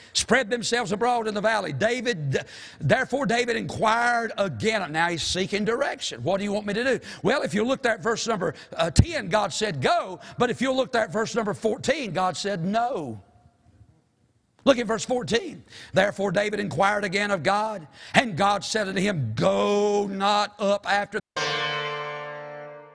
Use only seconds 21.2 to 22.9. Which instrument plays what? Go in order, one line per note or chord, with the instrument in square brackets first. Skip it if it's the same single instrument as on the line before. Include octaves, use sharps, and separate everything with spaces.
[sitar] D3 A#3 C5